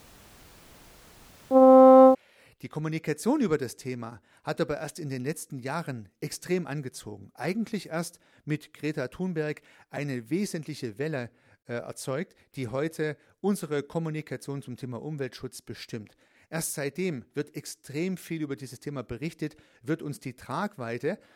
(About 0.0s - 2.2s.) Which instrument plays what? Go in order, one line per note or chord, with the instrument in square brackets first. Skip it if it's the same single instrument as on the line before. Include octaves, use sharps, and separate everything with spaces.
[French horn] C4